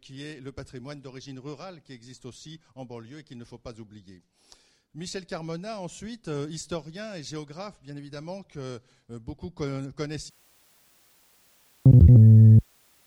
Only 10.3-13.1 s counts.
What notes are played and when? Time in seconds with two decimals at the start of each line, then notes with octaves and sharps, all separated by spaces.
11.86 C3
11.93 B2
12.01 E2
12.08 B2
12.16 A2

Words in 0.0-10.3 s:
qui est le patrimoine d'origine rurale qui existe aussi en banlieue et qu'il ne faut pas oublier. Michel Carmona, ensuite, euh, historien et géographe, bien évidemment, que euh, beaucoup connaissent